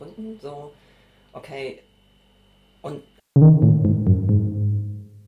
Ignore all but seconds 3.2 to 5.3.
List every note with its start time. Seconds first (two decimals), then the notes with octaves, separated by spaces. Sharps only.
3.36 C#3
3.41 D#3
3.62 A2
3.85 G#2
4.07 F#2
4.29 G#2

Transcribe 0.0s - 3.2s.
Gründen. So, okay, und